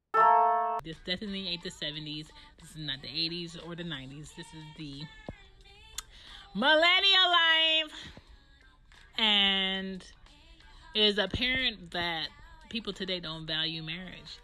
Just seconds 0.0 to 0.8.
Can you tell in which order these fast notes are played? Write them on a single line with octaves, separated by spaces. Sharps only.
A4 A3 A#3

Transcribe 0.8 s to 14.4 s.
This definitely ain't the 70s. This is not the 80s or the 90s. This is the millennial life. And it is apparent that people today don't value marriage.